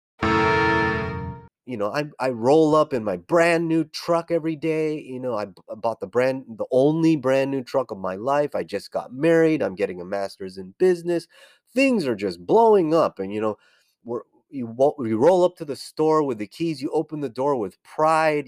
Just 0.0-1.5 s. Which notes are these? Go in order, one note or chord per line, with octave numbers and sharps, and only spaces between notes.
E1 F#2 A2 C#3 A4 A#4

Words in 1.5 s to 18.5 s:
you know, I I roll up in my brand new truck every day. You know, I, I bought the brand the only brand new truck of my life. I just got married. I'm getting a master's in business. Things are just blowing up, and you know, we're you you roll up to the store with the keys. You open the door with pride.